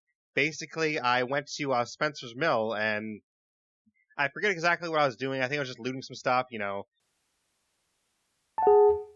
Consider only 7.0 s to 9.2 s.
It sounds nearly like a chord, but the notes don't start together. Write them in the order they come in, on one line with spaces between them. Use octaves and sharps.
A5 F#5 G#4